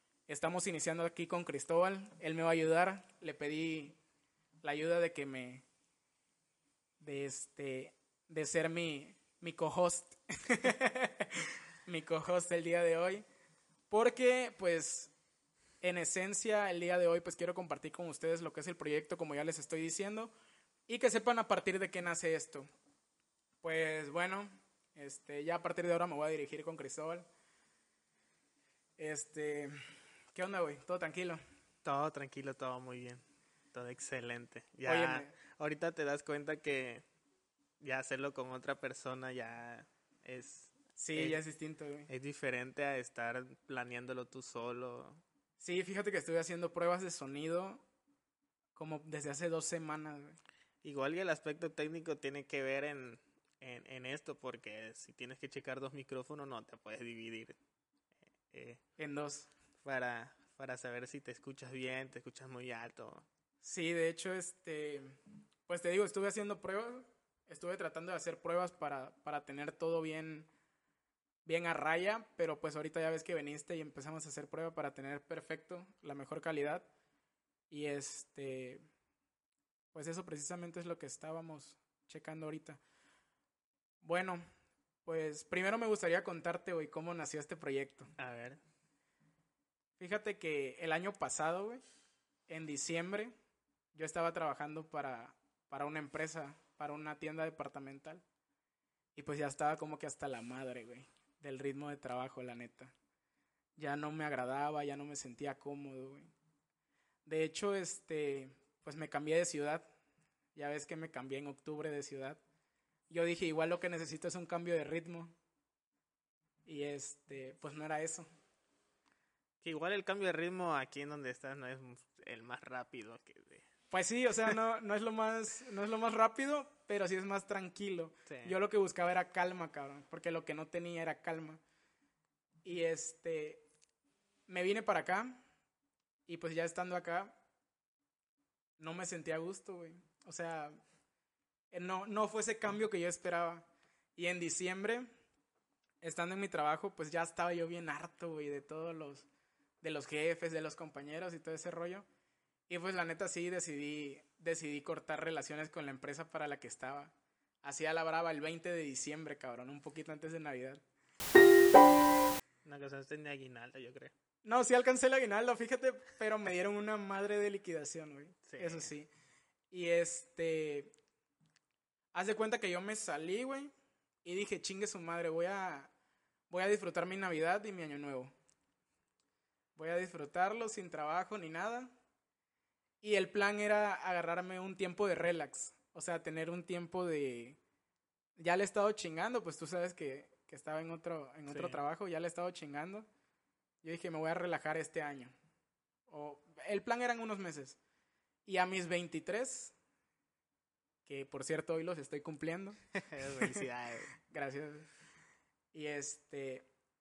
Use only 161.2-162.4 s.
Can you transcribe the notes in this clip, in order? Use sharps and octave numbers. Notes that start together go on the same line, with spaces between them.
F4 G4 A#6
D4 C5 G5 B5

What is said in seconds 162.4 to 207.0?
Cosa es tener aguinaldo, yo creo. No, sí alcancé el aguinaldo, fíjate, pero me dieron una madre de liquidación, güey. Eso sí. Y este. Haz de cuenta que yo me salí, güey. Y dije, chingue su madre, voy a. Voy a disfrutar mi Navidad y mi Año Nuevo. Voy a disfrutarlo sin trabajo ni nada. Y el plan era agarrarme un tiempo de relax. O sea, tener un tiempo de. Ya le he estado chingando, pues tú sabes que, que estaba en otro, en otro trabajo, ya le he estado chingando. Yo dije, me voy a relajar este año. O, el plan eran unos meses. Y a mis 23, que por cierto hoy los estoy cumpliendo. Felicidades. Gracias. Y este,